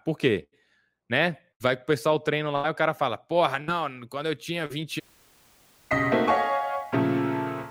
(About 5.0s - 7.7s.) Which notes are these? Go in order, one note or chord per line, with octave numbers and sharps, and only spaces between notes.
F1 B1 C#3 D#5 B6 C7
A3 A#3 C4 D#4 F#4 F#5
C#5 D#5 F5 F#5 G#5 C#6
A#2 C#3 F3 A3 A4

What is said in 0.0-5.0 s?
Por quê? Né? Vai com o treino lá e o cara fala: Porra, não, quando eu tinha 20